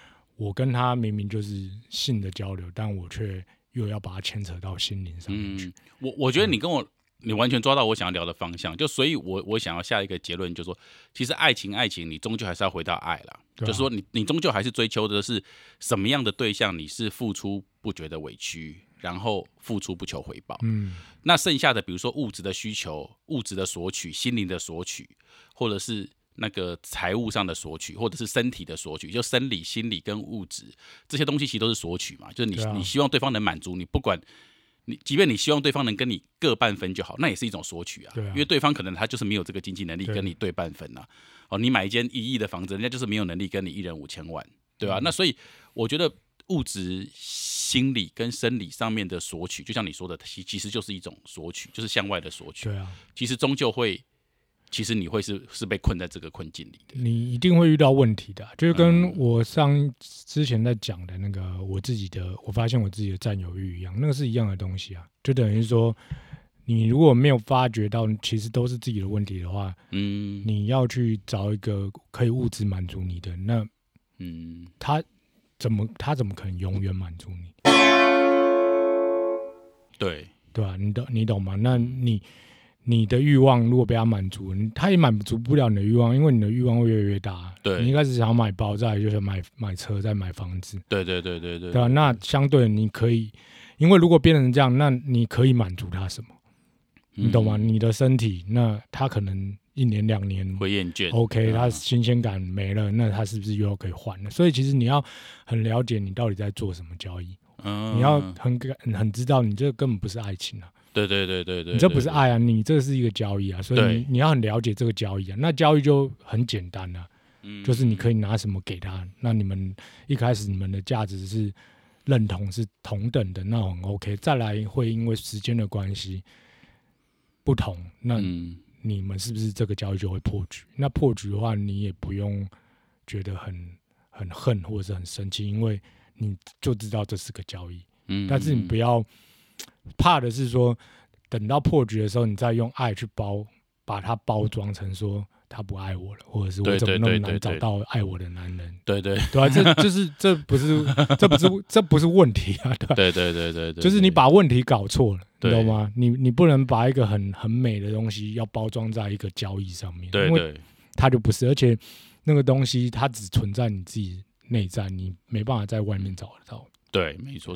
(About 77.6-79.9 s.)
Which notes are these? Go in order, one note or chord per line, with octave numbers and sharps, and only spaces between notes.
A3 C#4 F4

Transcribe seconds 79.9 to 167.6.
对，对吧、你懂你懂吗？那你你的欲望如果被他满足，他也满足不了你的欲望，因为你的欲望会越来越大。对你一开始想要买包，再来就是买买车，再买房子，对对对对对对吧、那相对你可以，因为如果变成这样，那你可以满足他什么？你懂吗？嗯你的身体，那他可能一年两年会厌倦。OK，嗯他新鲜感没了，那他是不是又要可以换了？所以其实你要很了解你到底在做什么交易，嗯你要很感很知道你这个根本不是爱情啊。对对对对对，你这不是，爱啊，你这是一个交易啊，所以你你要很了解这个交易啊。那交易就很简单啊，嗯就是你可以拿什么给他，那你们一开始你们的价值是 认同是同等的，那很 OK。再来会因为时间的关系不同，那嗯你们是不是这个交易就会破局？那破局的话，你也不用觉得很很恨或者是很生气，因为你就知道这是个交易。嗯，但是你不要怕的是说，等到破局的时候，你再用爱去包，把它包装成说他不爱我了，或者是我怎么那么难找到爱我的男人，对对。对啊、这就是这不是这不是这不是问题啊，对吧、对对对对对，就是你把问题搞错了，你对。懂吗？你你不能把一个很很美的东西要包装在一个交易上面，因为对对。它就不是，而且那个东西它只存在你自己内在，你没办法在外面找得到。对，没错。